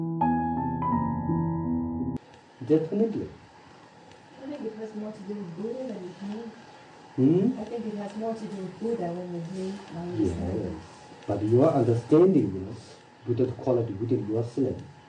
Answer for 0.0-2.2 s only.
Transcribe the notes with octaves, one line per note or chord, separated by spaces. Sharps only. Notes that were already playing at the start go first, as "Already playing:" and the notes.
Already playing: E3
E2 G#5
C3 A5
B5
F#1 A#5
E3
E2
C3